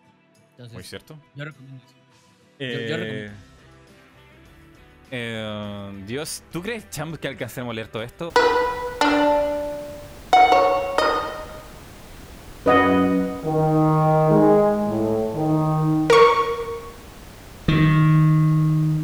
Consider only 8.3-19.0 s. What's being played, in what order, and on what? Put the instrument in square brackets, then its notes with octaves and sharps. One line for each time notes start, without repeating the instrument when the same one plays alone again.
[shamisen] B4
D4
F#5
C#5
D#5
[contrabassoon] F#2 [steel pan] B4 D#5 F#5
[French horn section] D#3
G#3
A2
D#3
[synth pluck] A#4 C#6
[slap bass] D#3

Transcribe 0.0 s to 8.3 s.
Entonces, muy cierto. Yo recomiendo eso. Eh, yo, yo recomiendo. Eh, Dios, ¿tú crees, Champ, que alcancemos a leer todo esto?